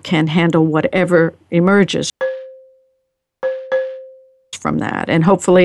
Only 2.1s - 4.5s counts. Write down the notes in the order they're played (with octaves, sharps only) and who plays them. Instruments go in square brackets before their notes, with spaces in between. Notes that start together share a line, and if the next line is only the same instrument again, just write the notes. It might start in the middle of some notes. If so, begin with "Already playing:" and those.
[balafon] C5
C5
C5